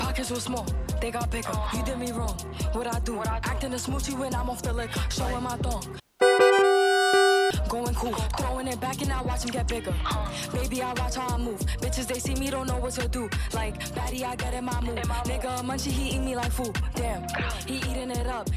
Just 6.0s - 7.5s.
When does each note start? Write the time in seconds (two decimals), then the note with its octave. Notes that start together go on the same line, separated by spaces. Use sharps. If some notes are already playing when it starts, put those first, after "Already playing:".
6.21 G4 B4 F#5
6.39 G4 B4 F#5
6.51 G5
6.59 G4 F#5
7.13 G4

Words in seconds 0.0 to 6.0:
Pockets were small, they got bigger. You did me wrong, what I do? Acting a smoochie when I'm off the liquor. Showing my thong,